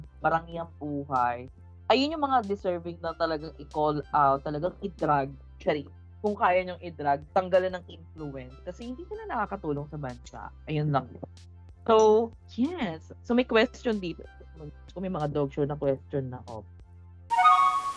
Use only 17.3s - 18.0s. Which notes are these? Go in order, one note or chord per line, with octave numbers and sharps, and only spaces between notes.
A#5
F#5
D#6
C#6